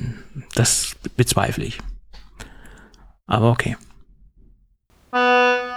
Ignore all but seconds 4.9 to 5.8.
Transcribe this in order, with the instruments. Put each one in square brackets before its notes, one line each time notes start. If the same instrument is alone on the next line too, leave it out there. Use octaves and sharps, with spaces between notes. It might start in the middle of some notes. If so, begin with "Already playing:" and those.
[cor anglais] B3